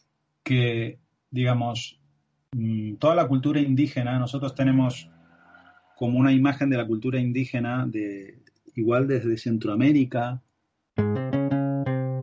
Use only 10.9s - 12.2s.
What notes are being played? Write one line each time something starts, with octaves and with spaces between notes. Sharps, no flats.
G#2 G#3
C3 C4
C#3 C#4
C#3 C#4
C3 C4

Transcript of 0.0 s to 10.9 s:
que, digamos, mm, toda la cultura indígena, nosotros tenemos como una imagen de la cultura indígena de igual desde Centroamérica